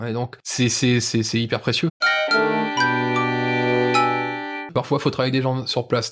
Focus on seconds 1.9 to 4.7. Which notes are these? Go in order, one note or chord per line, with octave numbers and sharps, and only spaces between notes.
D#5 F#5 G5 F6 A#6
D#3 A3 D4 G4 F6
B2 B5 G6
D6
G#5 E6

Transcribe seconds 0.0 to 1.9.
Et donc, c'est, c'est, c'est, hyper précieux.